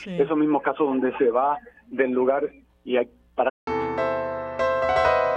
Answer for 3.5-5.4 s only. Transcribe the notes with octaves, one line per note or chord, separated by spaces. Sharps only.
E2 C3 E3 A4
C5 E5
C5 E5
E5
F#5
C5 E5
B4 D#5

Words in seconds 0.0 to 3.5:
esos mismos casos donde se va del lugar y hay para